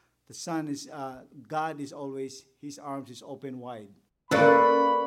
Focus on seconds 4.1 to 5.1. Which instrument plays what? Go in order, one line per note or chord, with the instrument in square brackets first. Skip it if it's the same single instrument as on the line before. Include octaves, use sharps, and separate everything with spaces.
[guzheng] A#3 A4 [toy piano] C#4 [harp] B4 D5 C#6 [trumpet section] B5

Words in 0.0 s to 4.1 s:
the Son is, uh, God is always, His arms is open wide